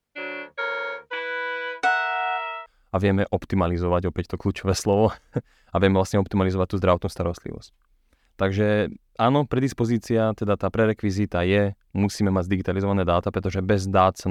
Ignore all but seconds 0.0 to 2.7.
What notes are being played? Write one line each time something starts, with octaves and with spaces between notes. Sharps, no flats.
D2 F#3 D4
D2 A#4 C#5
E4 B4
A#4 E5 F#5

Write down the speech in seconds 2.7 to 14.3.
a vieme optimalizovať, opäť to kľúčové slovo, a vieme vlastne optimalizovať tú zdravotnú starostlivosť. Takže áno, predispozícia, teda tá prerekvizita je, musíme mať digitalizované dáta, pretože bez dát sa